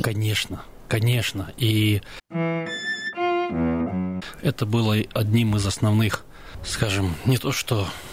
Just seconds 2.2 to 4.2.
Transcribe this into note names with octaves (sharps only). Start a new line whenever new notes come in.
E3
A6
F4
E2
F#2